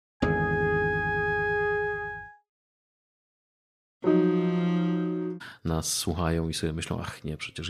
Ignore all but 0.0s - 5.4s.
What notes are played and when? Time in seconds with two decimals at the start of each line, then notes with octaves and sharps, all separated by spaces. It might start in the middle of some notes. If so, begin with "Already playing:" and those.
0.22 G#1 E2 D3 G#4 G#5
4.04 F3 F#3 D#4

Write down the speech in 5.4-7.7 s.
nas słuchają i sobie myślą, ach nie, przecież